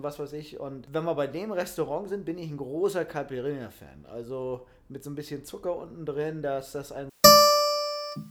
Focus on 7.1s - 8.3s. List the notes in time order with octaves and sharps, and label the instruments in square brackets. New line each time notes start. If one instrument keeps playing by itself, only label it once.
[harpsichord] D5